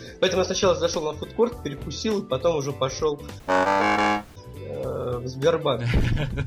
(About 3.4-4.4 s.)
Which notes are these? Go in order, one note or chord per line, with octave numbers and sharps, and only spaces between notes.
F#2
G2
G#2
G#2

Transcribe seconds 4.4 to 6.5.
э, в Сбербанк.